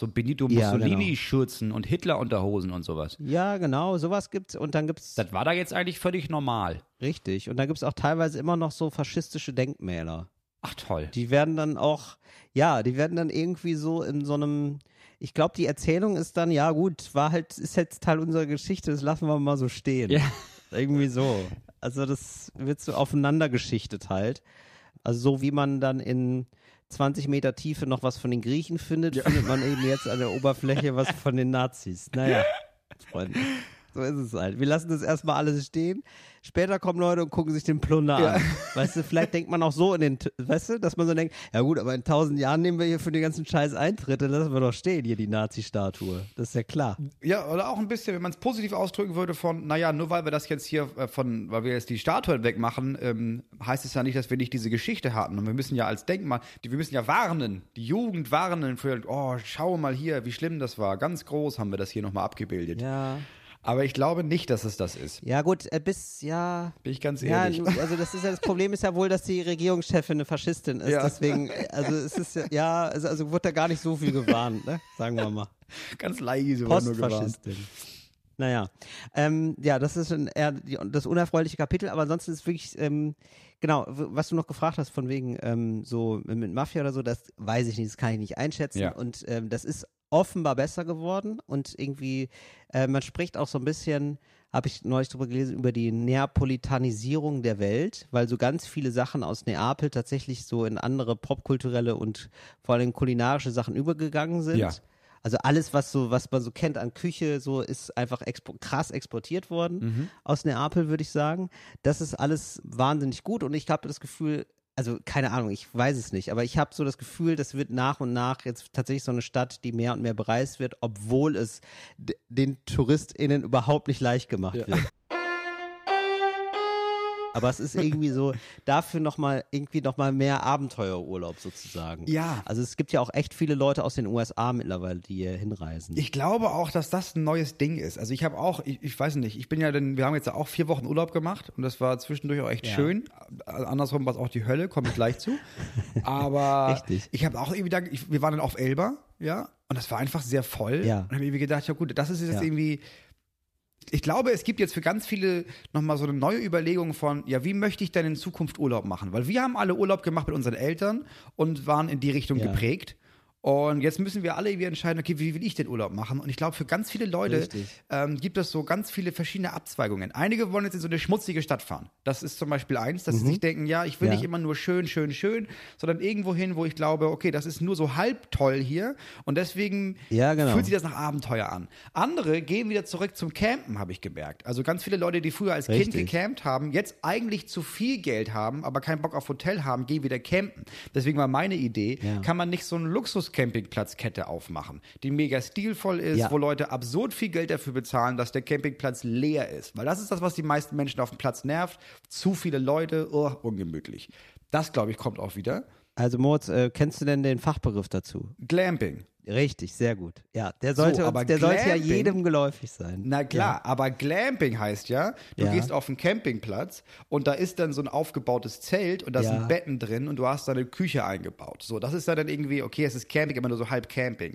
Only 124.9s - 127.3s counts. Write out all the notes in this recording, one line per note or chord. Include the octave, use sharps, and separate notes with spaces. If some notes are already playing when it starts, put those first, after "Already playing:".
F4
G4
G#4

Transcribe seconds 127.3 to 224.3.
Aber es ist irgendwie so dafür nochmal irgendwie nochmal mehr Abenteuerurlaub sozusagen. Ja. Also es gibt ja auch echt viele Leute aus den USA mittlerweile, die hier hinreisen. Ich glaube auch, dass das ein neues Ding ist. Also ich habe auch, ich, ich weiß nicht, ich bin ja dann, wir haben jetzt auch vier Wochen Urlaub gemacht und das war zwischendurch auch echt Ja. schön. Andersrum war es auch die Hölle, komme ich gleich zu. Aber Richtig. Ich habe auch irgendwie da, ich, wir waren dann auf Elba, ja, und das war einfach sehr voll. Ja. Und habe irgendwie gedacht, ja gut, das ist jetzt Ja. irgendwie, ich glaube, es gibt jetzt für ganz viele nochmal so eine neue Überlegung von, ja, wie möchte ich denn in Zukunft Urlaub machen? Weil wir haben alle Urlaub gemacht mit unseren Eltern und waren in die Richtung Ja. geprägt. Und jetzt müssen wir alle irgendwie entscheiden, okay, wie will ich denn Urlaub machen? Und ich glaube, für ganz viele Leute ähm, gibt es so ganz viele verschiedene Abzweigungen. Einige wollen jetzt in so eine schmutzige Stadt fahren. Das ist zum Beispiel eins, dass sie sich denken, ja, ich will Mhm. Ja. nicht immer nur schön, schön, schön, sondern irgendwo hin, wo ich glaube, okay, das ist nur so halb toll hier und deswegen Ja, genau. fühlt sich das nach Abenteuer an. Andere gehen wieder zurück zum Campen, habe ich gemerkt. Also ganz viele Leute, die früher als Kind Richtig. gecampt haben, jetzt eigentlich zu viel Geld haben, aber keinen Bock auf Hotel haben, gehen wieder campen. Deswegen war meine Idee, Ja. kann man nicht so einen Luxus-Campingplatzkette aufmachen, die mega stilvoll ist, Ja. wo Leute absurd viel Geld dafür bezahlen, dass der Campingplatz leer ist. Weil das ist das, was die meisten Menschen auf dem Platz nervt. Zu viele Leute, oh, ungemütlich. Das, glaube ich, kommt auch wieder. Also Moritz, äh, kennst du denn den Fachbegriff dazu? Glamping. Richtig, sehr gut. Ja, der sollte, So, aber der sollte ja Glamping- jedem geläufig sein. Na klar, aber Glamping heißt ja, du Ja. gehst auf einen Campingplatz und da ist dann so ein aufgebautes Zelt und da Ja. sind Betten drin und du hast da eine Küche eingebaut. So, das ist ja dann irgendwie, okay, es ist Camping, aber nur so halb Camping.